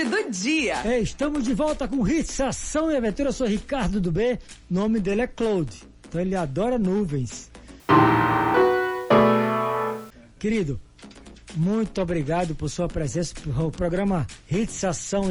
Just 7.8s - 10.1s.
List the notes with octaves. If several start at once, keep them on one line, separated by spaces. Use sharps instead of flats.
A#1 E2 A2 D#3 G4 C6
F#4 B4
B2 A3 G#4 D5